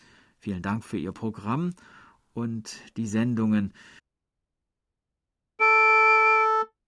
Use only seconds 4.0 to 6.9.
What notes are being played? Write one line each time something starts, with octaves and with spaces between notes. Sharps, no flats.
A4 D7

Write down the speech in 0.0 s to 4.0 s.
Vielen Dank für Ihr Programm und die Sendungen.